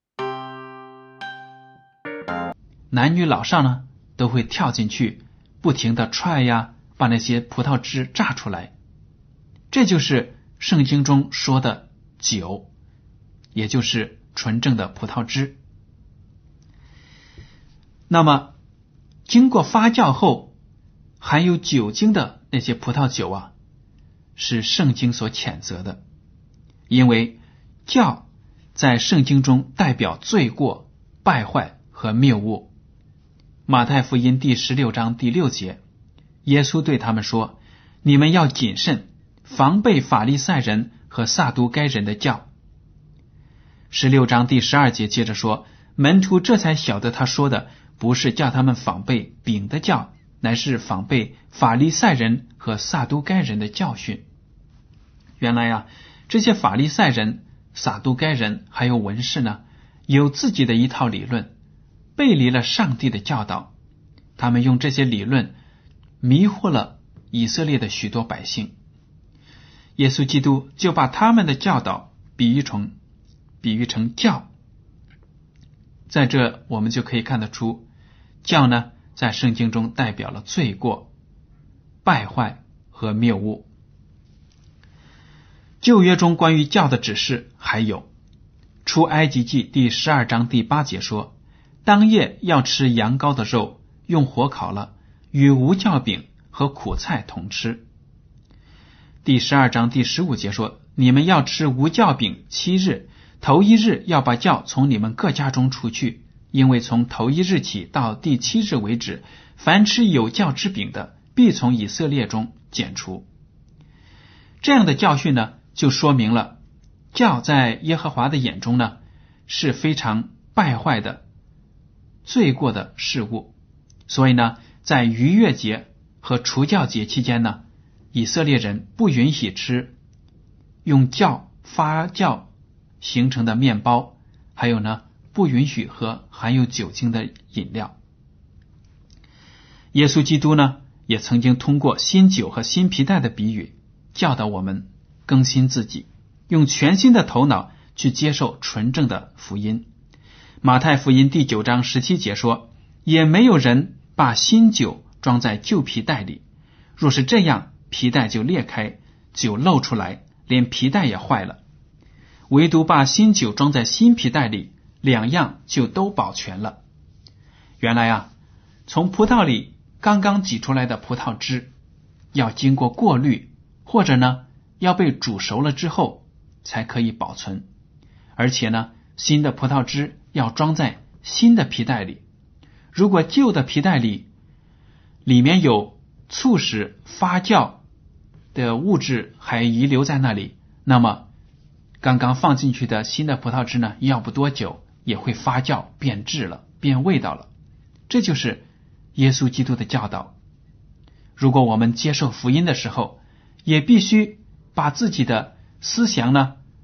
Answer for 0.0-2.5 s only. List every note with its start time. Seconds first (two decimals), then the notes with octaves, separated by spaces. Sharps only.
0.19 C3 G4
1.21 G5
2.05 D4 A#4 C#5
2.28 F2 G#3 C4 F5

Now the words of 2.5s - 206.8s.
男女老少呢都会跳进去，不停的踹呀，把那些葡萄汁榨出来。这就是圣经中说的酒，也就是纯正的葡萄汁。那么，经过发酵后含有酒精的那些葡萄酒啊，是圣经所谴责的，因为酵在圣经中代表罪过。败坏和谬误。马太福音第十六章第六节，耶稣对他们说：“你们要谨慎，防备法利赛人和撒都该人的教。”十六章第十二节接着说：“门徒这才晓得，他说的不是叫他们防备丙的教，乃是防备法利赛人和撒都该人的教训。”原来呀，这些法利赛人、撒都该人还有文士呢。有自己的一套理论，背离了上帝的教导。他们用这些理论迷惑了以色列的许多百姓。耶稣基督就把他们的教导比喻成比喻成教。在这，我们就可以看得出，教呢在圣经中代表了罪过、败坏和谬误。旧约中关于教的指示还有，出埃及记第十二章第八节说，当夜要吃羊羔的肉，用火烤了，与无酵饼和苦菜同吃。第十二章第十五节说，你们要吃无酵饼七日，头一日要把酵从你们各家中除去，因为从头一日起到第七日为止，凡吃有酵之饼的，必从以色列中剪除。这样的教训呢？就说明了教在耶和华的眼中呢是非常败坏的罪过的事物，所以呢，在逾越节和除教节期间呢，以色列人不允许吃用酵发酵形成的面包，还有呢，不允许喝含有酒精的饮料。耶稣基督呢，也曾经通过新酒和新皮带的比喻教导我们。更新自己，用全新的头脑去接受纯正的福音。马太福音第九章十七节说：“也没有人把新酒装在旧皮袋里，若是这样，皮袋就裂开，酒漏出来，连皮带也坏了。唯独把新酒装在新皮袋里，两样就都保全了。”原来啊，从葡萄里刚刚挤出来的葡萄汁，要经过过滤，或者呢？要被煮熟了之后才可以保存，而且呢，新的葡萄汁要装在新的皮袋里。如果旧的皮袋里里面有促使发酵的物质还遗留在那里，那么刚刚放进去的新的葡萄汁呢，要不多久也会发酵变质了，变味道了。这就是耶稣基督的教导。如果我们接受福音的时候，也必须。把自己的思想呢